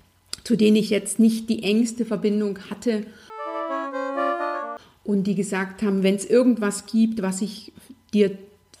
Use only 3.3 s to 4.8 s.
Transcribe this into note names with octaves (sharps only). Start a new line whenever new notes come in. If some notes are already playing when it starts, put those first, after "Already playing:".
Already playing: A4
D5
E4
D5
C#4 C#5
C#4 C5
F4 D5
D4 D#5
C#5
A#3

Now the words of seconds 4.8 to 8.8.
und die gesagt haben, wenn es irgendwas gibt, was ich dir